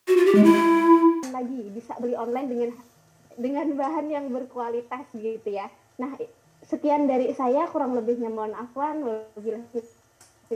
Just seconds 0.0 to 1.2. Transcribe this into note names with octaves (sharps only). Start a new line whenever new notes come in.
F#4
F4
G4
G#3
E4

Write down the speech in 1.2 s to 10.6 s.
lagi bisa beli online dengan dengan bahan yang berkualitas gitu ya. Nah, sekian dari saya kurang lebihnya mohon afwan. Wabillahi